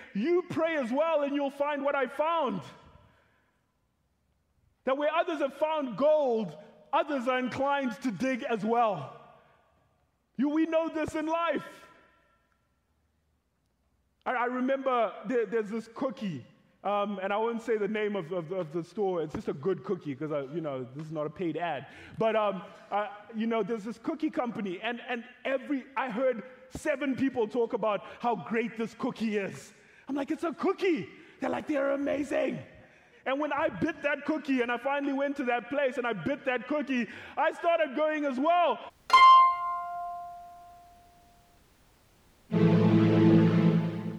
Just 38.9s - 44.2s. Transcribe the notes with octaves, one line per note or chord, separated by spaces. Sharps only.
F5 C6
A2 E3 F3 G#3 A3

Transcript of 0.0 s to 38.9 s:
You pray as well, and you'll find what I found. That where others have found gold, others are inclined to dig as well. You, we know this in life. I, remember there, there's this cookie, um, and I wouldn't say the name of, of, of, the store. It's just a good cookie because, you know, this is not a paid ad. But, um, uh, you know, there's this cookie company, and, and every, I heard seven people talk about how great this cookie is. I'm like, it's a cookie. They're like, they're amazing. And when I bit that cookie and I finally went to that place and I bit that cookie, I started going as well.